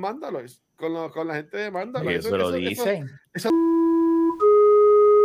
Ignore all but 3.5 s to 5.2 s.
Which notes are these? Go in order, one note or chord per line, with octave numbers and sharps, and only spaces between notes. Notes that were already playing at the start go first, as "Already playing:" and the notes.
Already playing: E4
G#4